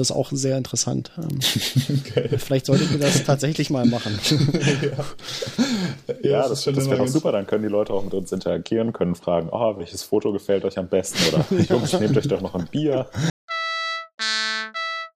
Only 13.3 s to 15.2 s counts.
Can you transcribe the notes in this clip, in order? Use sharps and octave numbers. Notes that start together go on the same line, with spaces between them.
E5
A3
E5